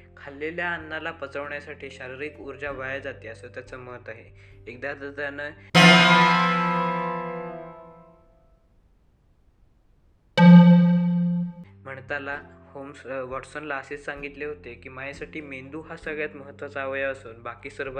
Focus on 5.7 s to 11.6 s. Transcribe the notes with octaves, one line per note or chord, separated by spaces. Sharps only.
E3 F3 B3
F3